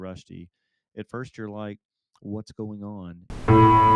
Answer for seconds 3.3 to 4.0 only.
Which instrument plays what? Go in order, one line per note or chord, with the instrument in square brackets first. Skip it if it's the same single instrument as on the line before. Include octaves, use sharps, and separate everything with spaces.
[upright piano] A2 [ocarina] B5